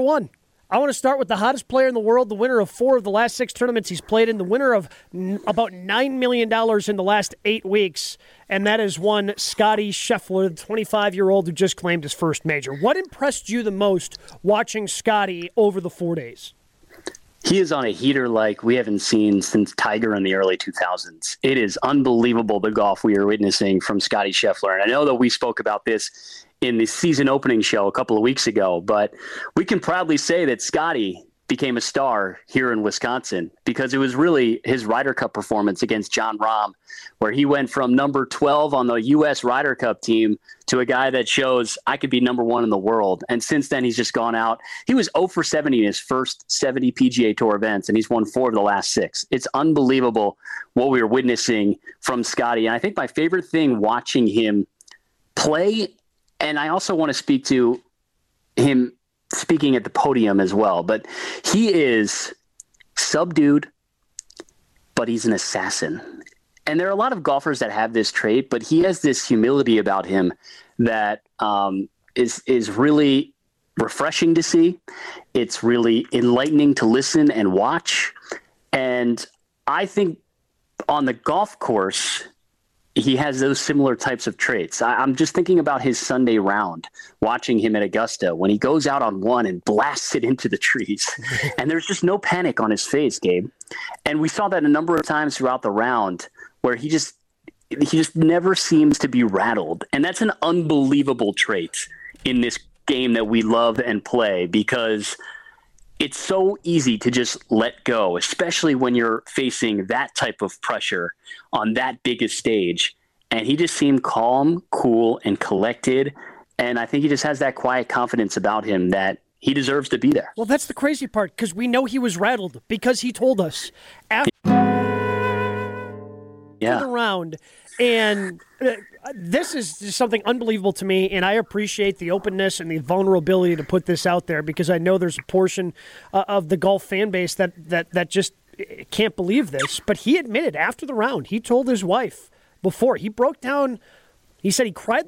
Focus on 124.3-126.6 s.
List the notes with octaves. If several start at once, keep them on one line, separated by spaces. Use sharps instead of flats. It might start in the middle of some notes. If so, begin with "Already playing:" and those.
G#2 D3 F3 G#3 B3 C4 F#4 B4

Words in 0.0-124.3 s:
one. I want to start with the hottest player in the world, the winner of four of the last six tournaments he's played in, the winner of n- about $9 million in the last eight weeks, and that is one Scotty Scheffler, the 25 year old who just claimed his first major. What impressed you the most watching Scotty over the four days? He is on a heater like we haven't seen since Tiger in the early 2000s. It is unbelievable the golf we are witnessing from Scotty Scheffler. And I know that we spoke about this in the season opening show a couple of weeks ago, but we can proudly say that Scotty became a star here in Wisconsin because it was really his Ryder Cup performance against Jon Rahm, where he went from number 12 on the U.S. Ryder Cup team to a guy that shows I could be number one in the world. And since then, he's just gone out. He was 0 for 70 in his first 70 PGA Tour events, and he's won four of the last six. It's unbelievable what we are witnessing from Scotty. And I think my favorite thing watching him play, and I also want to speak to him speaking at the podium as well. But he is subdued, but he's an assassin. And there are a lot of golfers that have this trait, but he has this humility about him that um, is is really refreshing to see. It's really enlightening to listen and watch. And I think on the golf course, he has those similar types of traits. I, am just thinking about his Sunday round, watching him at Augusta when he goes out on one and blasts it into the trees. and there's just no panic on his face, Gabe. And we saw that a number of times throughout the round where he just he just never seems to be rattled. And that's an unbelievable trait in this game that we love and play because it's so easy to just let go, especially when you're facing that type of pressure on that biggest stage. And he just seemed calm, cool, and collected. And I think he just has that quiet confidence about him that he deserves to be there. Well, that's the crazy part because we know he was rattled because he told us after